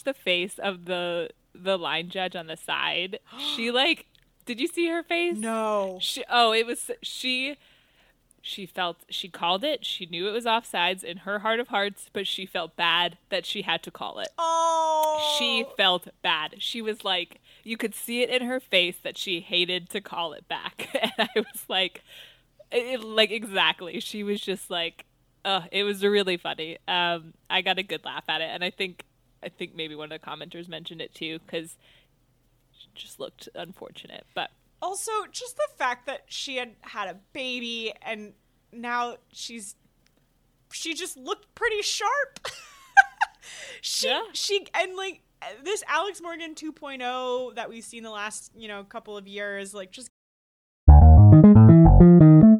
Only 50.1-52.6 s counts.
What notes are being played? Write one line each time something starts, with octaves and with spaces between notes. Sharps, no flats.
D2
D#2
G#2
D#3
G#3
A2
E3
F#1
F3
D#3
A3